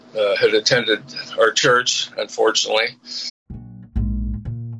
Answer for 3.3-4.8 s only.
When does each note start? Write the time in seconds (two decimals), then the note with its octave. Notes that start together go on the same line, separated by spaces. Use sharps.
3.50 A#1 F#3
3.96 A#1 G#2
4.45 A#2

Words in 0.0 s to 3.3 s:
uh, had attended our church, unfortunately.